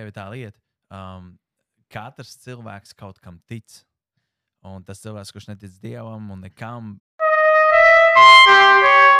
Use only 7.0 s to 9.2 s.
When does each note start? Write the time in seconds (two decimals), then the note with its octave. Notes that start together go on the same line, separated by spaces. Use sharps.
7.22 D#5
7.72 E5
8.17 C6
8.47 G4
8.83 C#5